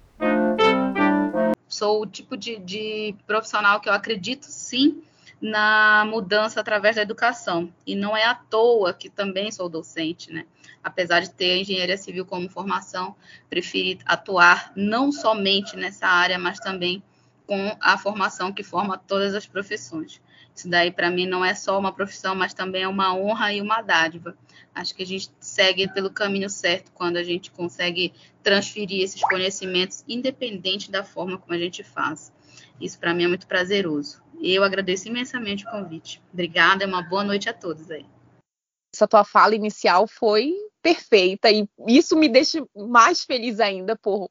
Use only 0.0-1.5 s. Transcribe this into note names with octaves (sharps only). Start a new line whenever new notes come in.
F3 A3 D4 D#4
C3 G3 C4 A4
A2 G3 D4 G4
F3 A3 D#4